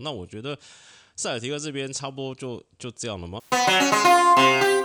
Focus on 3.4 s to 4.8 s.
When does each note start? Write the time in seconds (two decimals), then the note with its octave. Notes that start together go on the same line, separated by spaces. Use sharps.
3.52 B3
3.67 F#3
3.80 C#4
3.92 G#3
4.04 F4
4.37 C3
4.61 G4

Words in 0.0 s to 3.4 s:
那我觉得塞尔提克这边差不多就就这样了嘛。